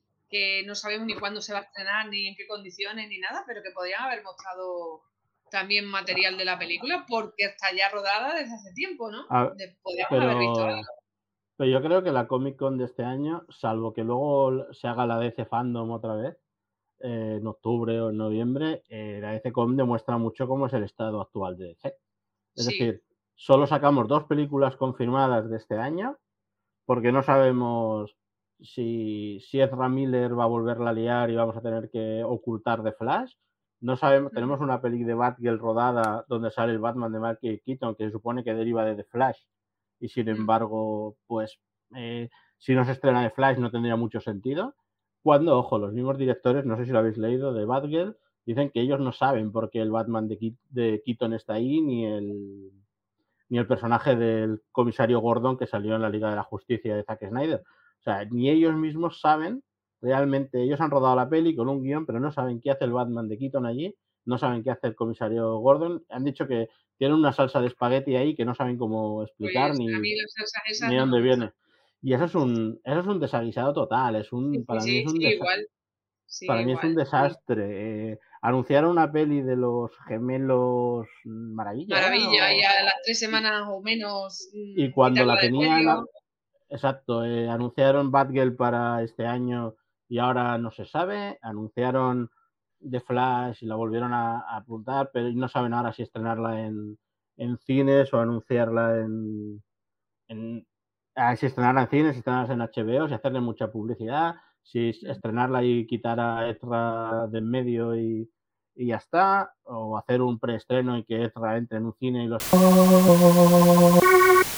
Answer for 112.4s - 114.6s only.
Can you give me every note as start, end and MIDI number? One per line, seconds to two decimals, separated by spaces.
112.53 113.07 54
113.08 113.99 53
114.02 114.42 66